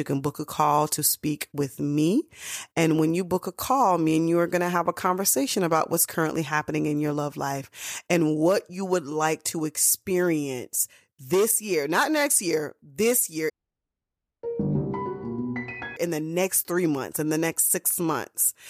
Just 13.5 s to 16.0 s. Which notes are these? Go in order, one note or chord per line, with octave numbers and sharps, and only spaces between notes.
A#4
G1
C2
B5
F#4
A#2
B2
B6
D#7
G#6